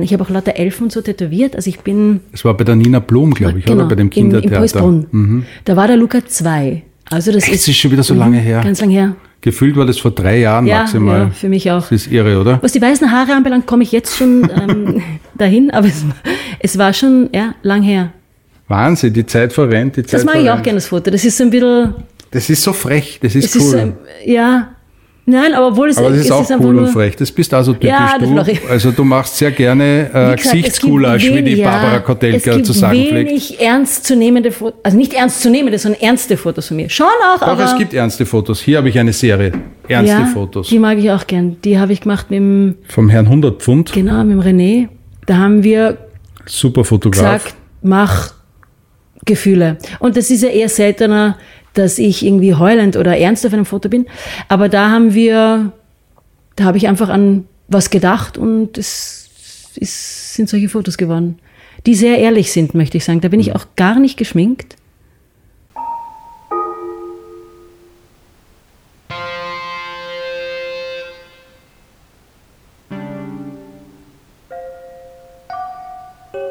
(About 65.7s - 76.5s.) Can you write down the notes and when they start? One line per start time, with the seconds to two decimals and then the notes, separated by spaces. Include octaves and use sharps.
65.76 A5 A#5
66.51 F4 A4 G#5
69.11 C5 F5
72.90 C#3 G3 D4
74.51 C5 F5
75.50 F5 F#5 D6
76.34 G4 C#5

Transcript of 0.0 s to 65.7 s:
Ich habe auch lauter Elfen und so tätowiert. Also ich bin das war bei der Nina Blum, glaube ich, oder? Bei dem Genau, im, im Kindertheater. Poisbrunn. Da war der Luca 2. Also das Echt, ist, ist schon wieder so lange her. ganz lang her. Gefühlt war das vor drei Jahren Ja, maximal. ja, für mich auch. Das ist irre, oder? Was die weißen Haare anbelangt, komme ich jetzt schon ähm, dahin, aber es, es war schon ja, lang her. Wahnsinn, die Zeit verrennt, die Zeit Das mag ich auch gerne, das Foto. Das ist so ein bisschen, Das ist so frech, das ist es cool. ist ein- ja, nein, aber obwohl es, Aber das ist es auch ist einfach cool und frech. Das bist also typisch Ja, du. Also du machst sehr gerne äh, es gibt Gesichtscoulage, wie die Barbara Kotelka es gibt zu sagen pflegt. wenig ernstzunehmende Fotos, also nicht ernstzunehmende, sondern ernste Fotos von mir. Schon auch, Doch, aber es gibt ernste Fotos. Hier habe ich eine Serie. Ernste ja, Fotos. die mag ich auch gern. Die habe ich gemacht mit dem, Vom Herrn 100 Pfund. genau, mit dem René. Da haben wir Super Fotograf. gesagt, mach Gefühle. Und das ist ja eher seltener, dass ich irgendwie heulend oder ernst auf einem Foto bin. Aber da haben wir, da habe ich einfach an was gedacht und es ist, sind solche Fotos geworden, die sehr ehrlich sind, möchte ich sagen. Da bin ich auch gar nicht geschminkt.